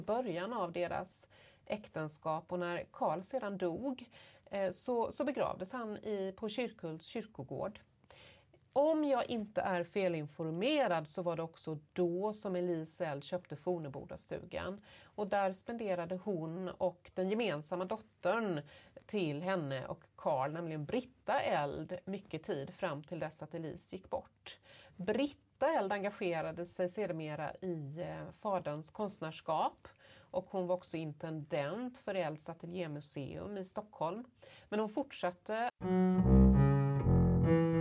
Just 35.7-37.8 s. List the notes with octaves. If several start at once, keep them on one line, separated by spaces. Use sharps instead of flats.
F#3
C2
C#3
F1
E3